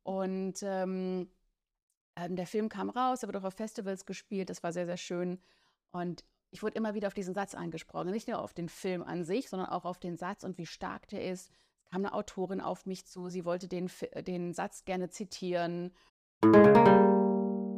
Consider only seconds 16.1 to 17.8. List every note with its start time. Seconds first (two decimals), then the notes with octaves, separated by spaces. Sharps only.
16.43 A2
16.53 G#3
16.64 C#3
16.75 A#3
16.86 G3